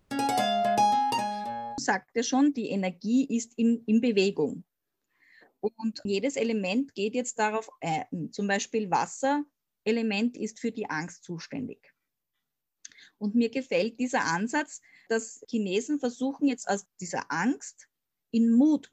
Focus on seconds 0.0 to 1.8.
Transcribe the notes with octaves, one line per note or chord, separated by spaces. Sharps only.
C#4
G#5
F#5
G#3 F5
G#3
G#5
C4
A#5
G#3 G#5
A#2